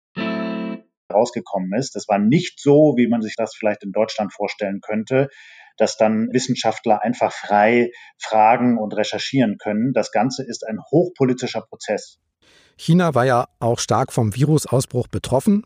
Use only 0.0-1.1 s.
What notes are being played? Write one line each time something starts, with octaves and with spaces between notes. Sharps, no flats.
F#3 A3 C4 E4